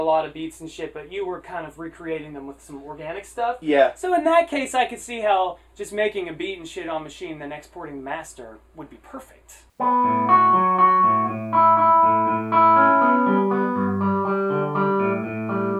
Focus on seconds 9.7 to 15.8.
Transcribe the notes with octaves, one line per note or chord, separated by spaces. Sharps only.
B3
A2
F#4
F#3
F#4
A2
A2
E4
E4
A2
A2
E4
C#4
B3
G3
B3
G2
G3
G3
D3
G3
A2
A2
G3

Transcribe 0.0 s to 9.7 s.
a lot of beats and shit, but you were kind of recreating them with some organic stuff. Yeah. So in that case, I could see how just making a beat and shit on Maschine, then exporting master would be perfect.